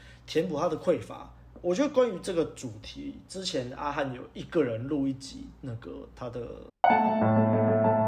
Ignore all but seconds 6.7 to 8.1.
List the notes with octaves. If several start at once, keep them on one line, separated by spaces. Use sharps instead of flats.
F#5
A3 A5
A3
A2
A3
A3
A3
A3 A5